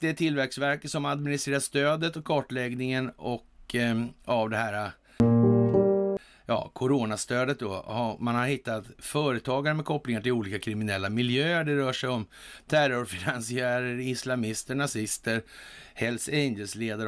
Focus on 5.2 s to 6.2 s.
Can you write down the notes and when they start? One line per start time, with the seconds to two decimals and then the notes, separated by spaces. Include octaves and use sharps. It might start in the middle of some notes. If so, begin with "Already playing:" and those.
Already playing: A#2 A#3
5.43 G3
5.74 G3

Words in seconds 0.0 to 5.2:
det är Tillväxtverket som administrerar stödet och kartläggningen och eh, av det här